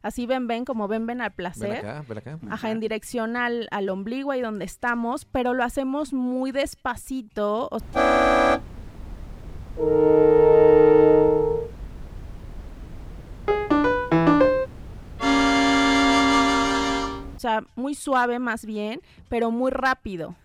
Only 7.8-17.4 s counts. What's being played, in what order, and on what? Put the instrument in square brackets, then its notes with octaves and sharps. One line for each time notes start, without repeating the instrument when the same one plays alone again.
[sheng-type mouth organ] B3 C#4 D4 E4 G5
[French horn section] D#3 D#4 A4 A#4
[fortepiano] G#4
D4
B4
E3
D4
C5
[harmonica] G3 A#3 D5 [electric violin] C#4 F5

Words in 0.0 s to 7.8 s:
Así ven ven como ven ven al placer. Ven acá, ven acá. Ajá, en dirección al, al ombligo ahí donde estamos, pero lo hacemos muy despacito, o